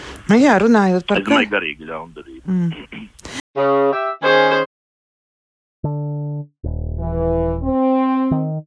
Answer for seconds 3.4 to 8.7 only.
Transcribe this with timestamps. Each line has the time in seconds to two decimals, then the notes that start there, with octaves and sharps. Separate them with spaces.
3.57 C#3
3.93 G4 E5
4.23 D#3 C#4 G#4 C5
5.84 D3
6.64 D#1
6.99 E3
7.62 C4
8.31 D#3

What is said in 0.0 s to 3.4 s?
Nu, jā, runājot par es domāju, garīgi ļaundarību. Mm.